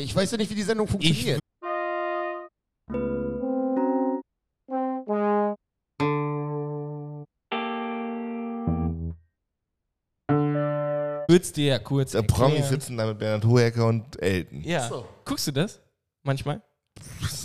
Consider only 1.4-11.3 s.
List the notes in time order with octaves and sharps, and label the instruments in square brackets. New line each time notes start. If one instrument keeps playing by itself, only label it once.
[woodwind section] F4 D#5
[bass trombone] C#2 [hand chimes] A3 B3 B4
[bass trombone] C4
[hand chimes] C#4 F#4 A#5
[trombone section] C4
G#3
[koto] D3
[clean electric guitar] A#3 G4 A4
[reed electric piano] E2
[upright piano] D3
[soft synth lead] D5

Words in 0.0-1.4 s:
Ich weiß ja nicht, wie die Sendung Ich funktioniert.